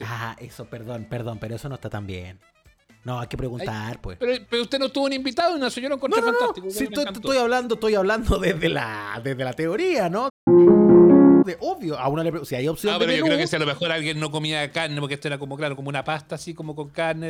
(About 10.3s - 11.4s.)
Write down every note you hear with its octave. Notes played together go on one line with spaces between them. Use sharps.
F3
G#3
F3
C#4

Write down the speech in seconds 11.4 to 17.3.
De obvio. A uno le si hay opción Ah, de pero yo menú, creo que si a lo mejor alguien no comía carne, porque esto era como, claro, como una pasta así como con carne.